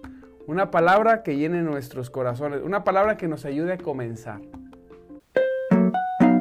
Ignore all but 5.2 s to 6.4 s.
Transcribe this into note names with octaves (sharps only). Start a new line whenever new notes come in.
C5
F#3 A3 A#3
F#5
F#3 B3 D#4 F5